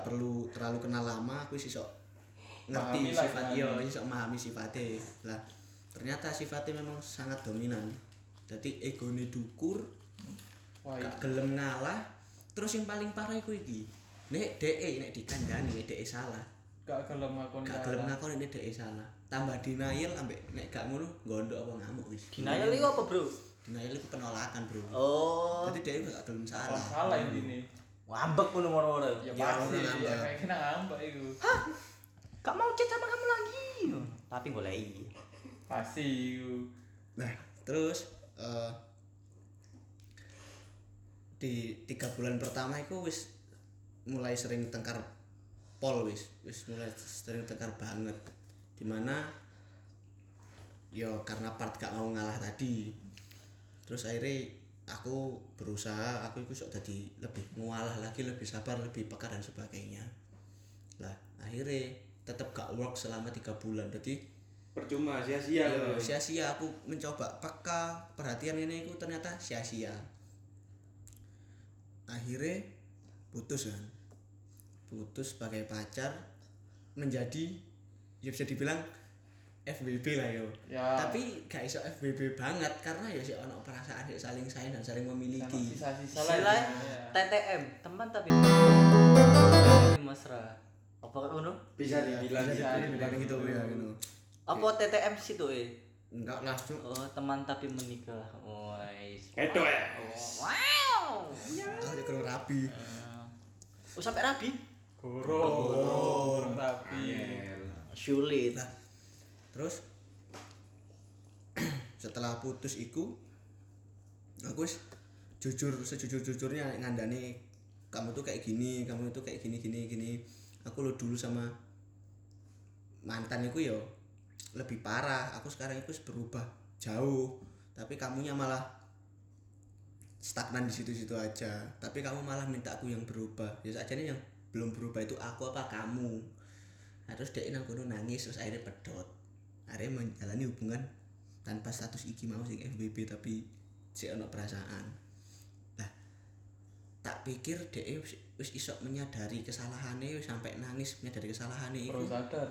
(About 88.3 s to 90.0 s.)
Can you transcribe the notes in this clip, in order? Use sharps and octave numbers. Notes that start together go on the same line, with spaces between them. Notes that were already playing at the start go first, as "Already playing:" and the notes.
Already playing: E2
G3 B3
E2
E2
G2 C4
D4
G2
E4
D3 B3
C4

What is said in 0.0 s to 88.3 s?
perlu terlalu kenal lama aku sih sok ngerti sifat gimana. iya sok memahami sifatnya. Lah ternyata sifatnya memang sangat dominan. Jadi egone dukur wah iya. gak gelem ngalah. Terus yang paling parah iku iki. Nek DE nek dikandani nek DE salah. Gak gelem ngakoni gak gelem ngakoni nek DE salah. Tambah denial ambek nek gak ngono gondok apa ngamuk wis. Denial itu apa, Bro? Denial itu penolakan bro. Oh, jadi DE gak gelem salah. Salah ini. Ngambek ngono ngono. ya Ya, pasti. ya kayak kena ngambek itu. Gak mau chat sama kamu lagi. Tapi boleh. pasti itu. Nah terus eh, di tiga bulan pertama itu wis mulai sering tengkar pol wis. Wis mulai sering tengkar banget. Di mana yo karena part gak mau ngalah tadi terus akhirnya aku berusaha aku itu sok jadi lebih ngualah lagi lebih sabar lebih peka dan sebagainya. Lah akhirnya tetap gak work selama tiga bulan. Jadi percuma sia-sia. Gitu. sia-sia. Aku mencoba peka perhatian ini aku ternyata sia-sia. Akhirnya putus kan? Putus sebagai pacar menjadi ya bisa dibilang FBB lah yo Ya. tapi gak iso FBB banget karena ya sih ono perasaan sih saling sayang dan saling memiliki sisa-sisa lah ya, TTM, teman tapi